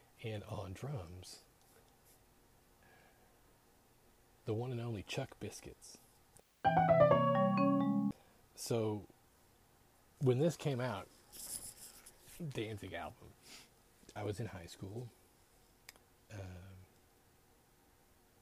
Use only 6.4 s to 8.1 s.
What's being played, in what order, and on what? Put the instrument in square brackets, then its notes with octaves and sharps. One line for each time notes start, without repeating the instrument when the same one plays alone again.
[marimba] E3 [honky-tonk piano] G5
[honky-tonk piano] F#5
[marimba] C3 [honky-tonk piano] E5
[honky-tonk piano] D5
[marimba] A#3 [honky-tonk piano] C#5
[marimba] G3
C#4
G#3